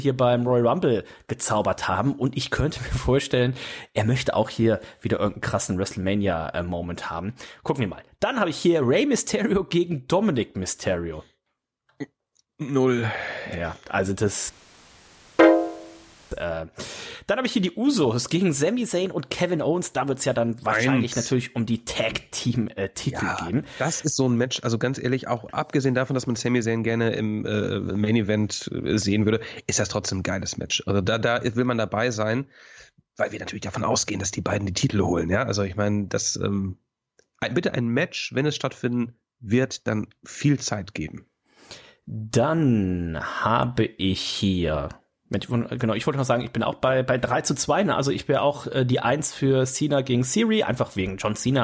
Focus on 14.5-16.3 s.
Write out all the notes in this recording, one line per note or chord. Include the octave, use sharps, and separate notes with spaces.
E4 G#4 A#4 C5 D#5 F5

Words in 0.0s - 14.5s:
hier beim Royal Rumble gezaubert haben und ich könnte mir vorstellen, er möchte auch hier wieder irgendeinen krassen WrestleMania-Moment haben. Gucken wir mal. Dann habe ich hier Rey Mysterio gegen Dominic Mysterio. Null. Ja, also das.